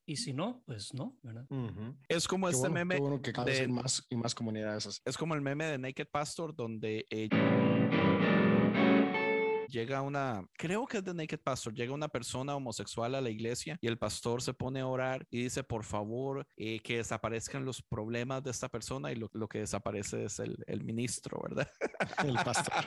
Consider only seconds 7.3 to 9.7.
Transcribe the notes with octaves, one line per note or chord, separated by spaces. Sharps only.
A2 C3 E3 G3 C#4
G2 A#2 E3 G3 A#3 C#4
E2 A#2 F#3 G#3 A#3 D4
G3 A3 C#4 F4 F#4
A4